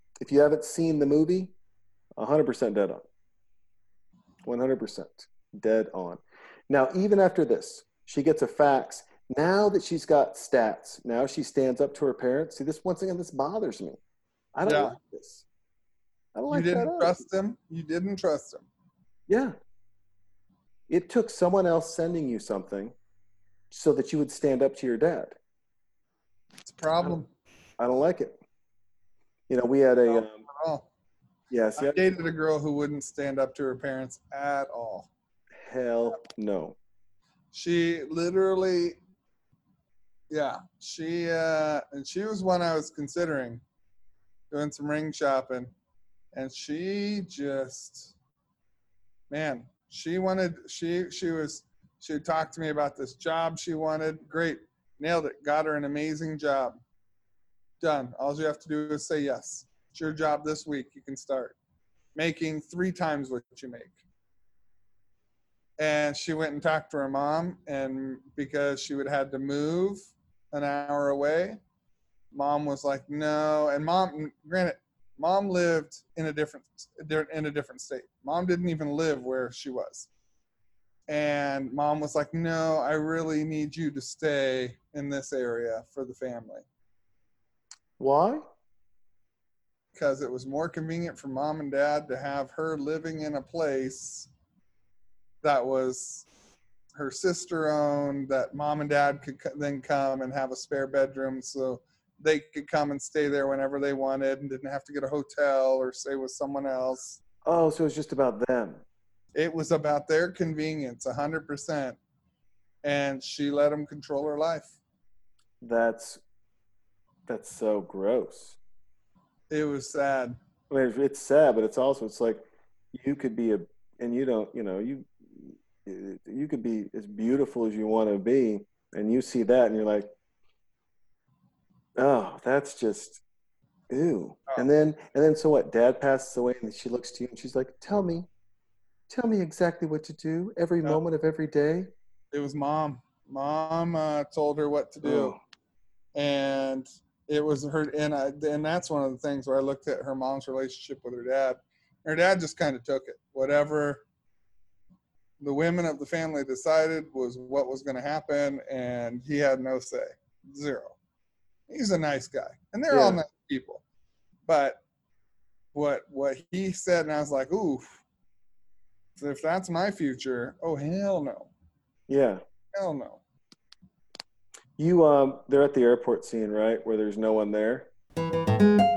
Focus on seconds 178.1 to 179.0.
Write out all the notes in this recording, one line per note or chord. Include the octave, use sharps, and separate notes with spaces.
E3
E3
A2
G#3
F5